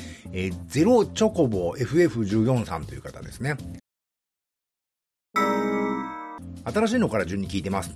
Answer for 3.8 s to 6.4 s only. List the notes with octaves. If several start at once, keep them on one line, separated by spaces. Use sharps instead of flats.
C2 G3 G#3 A#3 D#4 E6 B6 C#7